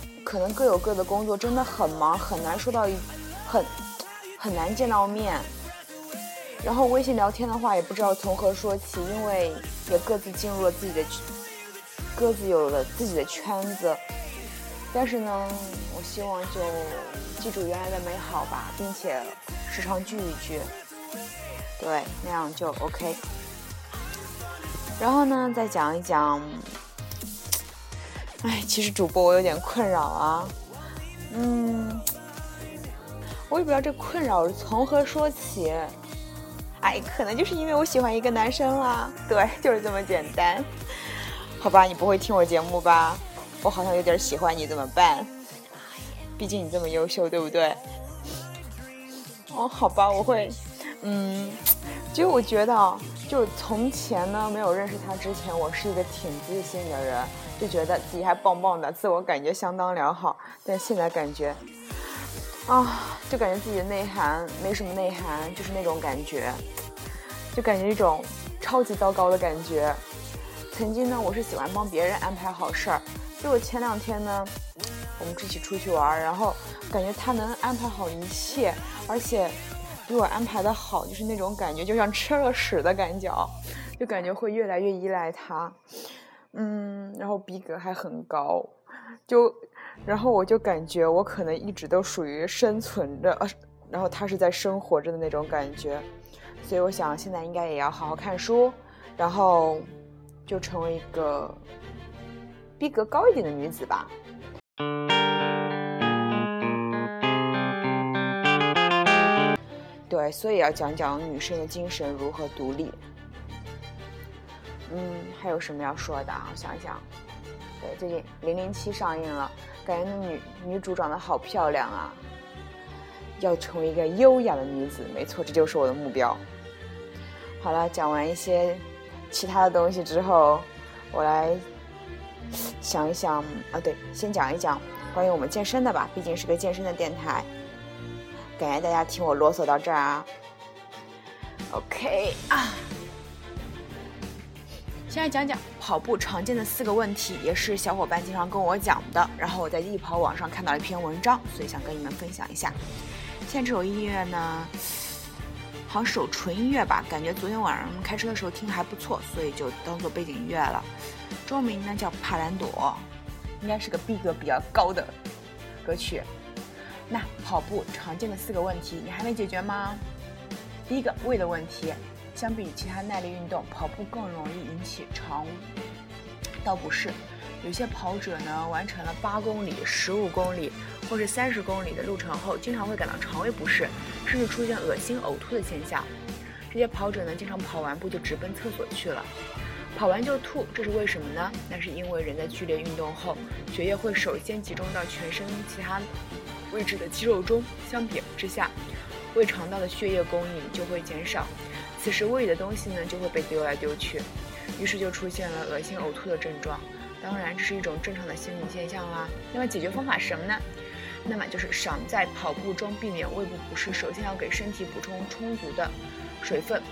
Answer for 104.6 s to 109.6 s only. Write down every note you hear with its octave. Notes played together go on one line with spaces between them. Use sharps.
D3
G3 A#4
D3
G3
A#2 G#4
G#3
A#2
G#3
C3 G#4
G3
C3
G3
D3 G4
G#4
F3 G#4
F4
G#3 G4
D3